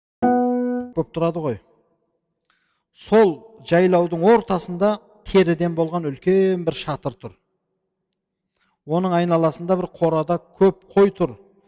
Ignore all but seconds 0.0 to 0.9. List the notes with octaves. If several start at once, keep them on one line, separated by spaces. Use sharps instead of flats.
B3 F#5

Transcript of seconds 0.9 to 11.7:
болып тұрады ғой. Сол жайлаудың ортасында теріден болған үлкен бір шатыр тұр. Оның айналасында бір қорада көп қой тұр.